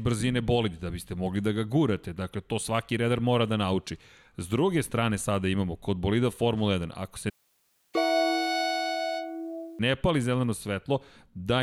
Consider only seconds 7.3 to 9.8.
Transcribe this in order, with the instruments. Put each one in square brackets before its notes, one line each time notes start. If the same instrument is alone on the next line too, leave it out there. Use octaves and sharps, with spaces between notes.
[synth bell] E4 E5 [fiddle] F#5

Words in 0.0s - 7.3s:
brzine bolid da biste mogli da ga gurate. Dakle, to svaki redar mora da nauči. S druge strane sada imamo kod bolida Formula 1, ako se